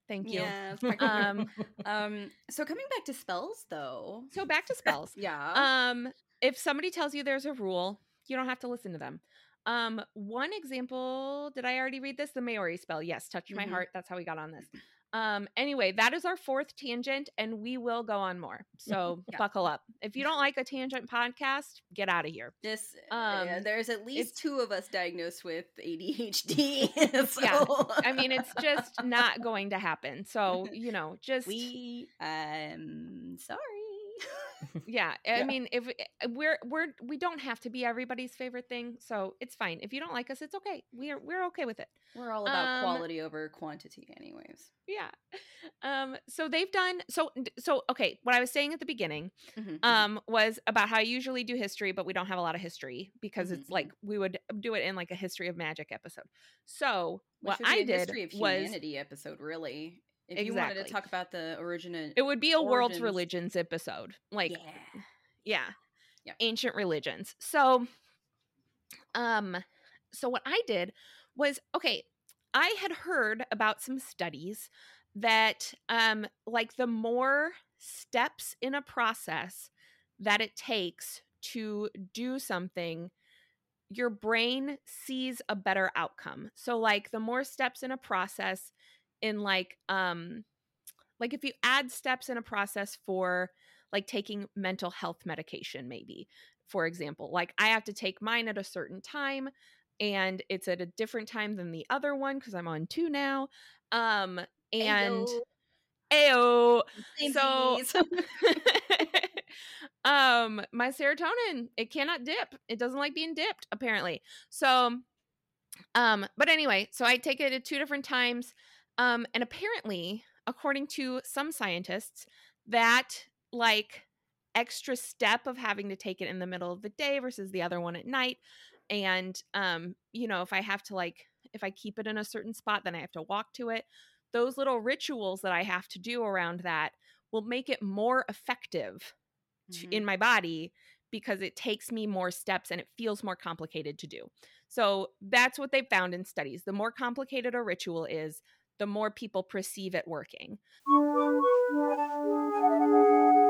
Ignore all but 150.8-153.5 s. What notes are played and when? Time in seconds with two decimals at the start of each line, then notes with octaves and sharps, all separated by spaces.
150.87 D4 C#6
151.14 B4 D6
151.41 B4 C#6
151.70 D4
151.88 G#5
151.96 D4 A5
152.24 G#4
152.51 D4 G#5
152.60 F#5
152.69 E5
152.78 G#4 F#5
152.92 F#5
153.07 D4
153.34 G#4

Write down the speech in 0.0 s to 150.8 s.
Thank you. Yeah. Um, um. So coming back to spells, though. so back to spells. Yeah. Um, if somebody tells you there's a rule, you don't have to listen to them. Um, one example, did I already read this? The Maori spell. Yes, touch my Mhm. heart. That's how we got on this. Um, anyway, that is our fourth tangent, and we will go on more. So Yeah. buckle up. If you don't like a tangent podcast, get out of here. this. um, yeah, there's at least two of us diagnosed with ADHD. so Yeah, I mean, it's just not going to happen. So, you know, just we. Um. Sorry. yeah. I Yeah. mean, if uh, we're we're we don't have to be everybody's favorite thing, so it's fine. If you don't like us, it's okay. We're we're okay with it. We're all about Um, quality over quantity, anyways. Yeah. Um so they've done so so okay, what I was saying at the beginning Mhm, um was about how I usually do history but we don't have a lot of history because Mhm, it's like we would do it in like a history of magic episode. So what I did history of was humanity episode, really. If you wanted to talk about the origin, it would be a world's religions episode. Like yeah. yeah. Yeah. Ancient religions. So um so what I did was okay, I had heard about some studies that um like the more steps in a process that it takes to do something your brain sees a better outcome. So like the more steps in a process in like um like if you add steps in a process for like taking mental health medication maybe for example like i have to take mine at a certain time and it's at a different time than the other one because i'm on two now um and ayo. So- um my serotonin it cannot dip it doesn't like being dipped apparently so um but anyway so i take it at two different times um and apparently according to some scientists that like extra step of having to take it in the middle of the day versus the other one at night and um you know if i have to like if i keep it in a certain spot then i have to walk to it those little rituals that i have to do around that will make it more effective to, Mhm. in my body because it takes me more steps and it feels more complicated to do. So that's what they found in studies. The more complicated a ritual is, the more people perceive it working.